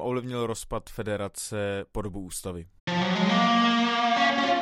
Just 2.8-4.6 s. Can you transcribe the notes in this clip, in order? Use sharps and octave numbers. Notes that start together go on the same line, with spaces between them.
F3
F#3
G#3
A#3
C#4
C#4
F4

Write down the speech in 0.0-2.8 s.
ovlivnil rozpad federace podobu ústavy?